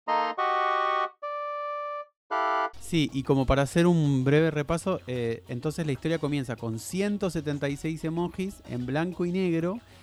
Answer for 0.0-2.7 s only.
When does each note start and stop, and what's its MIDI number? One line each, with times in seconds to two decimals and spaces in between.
0.08 0.31 58
0.08 0.31 63
0.08 0.31 69
0.08 0.31 75
0.08 0.31 82
0.08 0.31 84
0.38 1.04 66
0.38 1.04 67
0.38 1.04 75
0.38 1.04 78
0.38 1.04 85
1.23 2.01 74
2.31 2.65 64
2.31 2.65 67
2.31 2.65 69
2.31 2.65 77
2.31 2.65 90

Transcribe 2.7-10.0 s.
Sí, y como para hacer un breve repaso, eh, entonces la historia comienza con 176 emojis en blanco y negro